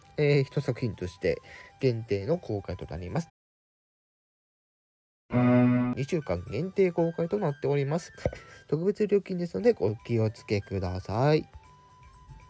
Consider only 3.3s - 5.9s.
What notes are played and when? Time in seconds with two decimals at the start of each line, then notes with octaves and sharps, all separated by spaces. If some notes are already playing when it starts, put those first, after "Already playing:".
5.31 D1 B2